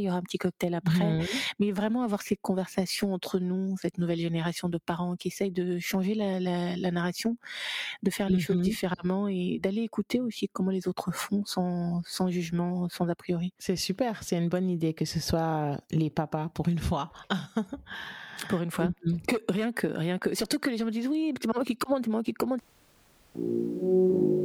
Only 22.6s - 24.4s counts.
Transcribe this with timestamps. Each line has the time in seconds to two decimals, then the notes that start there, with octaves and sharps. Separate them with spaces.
23.35 A#1
23.75 F#3
24.09 G#1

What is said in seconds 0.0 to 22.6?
y aura un petit cocktail après. Mhm. Mais vraiment avoir ces conversations entre nous, cette nouvelle génération de parents qui essayent de changer la, la, la narration, de faire les choses mhm. différemment et d'aller écouter aussi comment les autres font sans, sans jugement, sans a priori. C'est super, c'est une bonne idée que ce soit les papas pour une fois. pour une fois. Que, rien que, rien que. Surtout que les gens me disent oui, c'est moi qui commande, c'est moi qui commande,